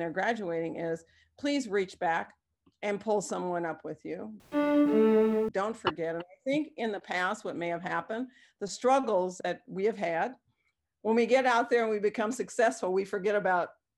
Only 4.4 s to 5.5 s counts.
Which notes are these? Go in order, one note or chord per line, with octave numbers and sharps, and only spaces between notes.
D4
A3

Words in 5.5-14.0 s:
Don't forget. And I think in the past, what may have happened, the struggles that we have had, when we get out there and we become successful, we forget about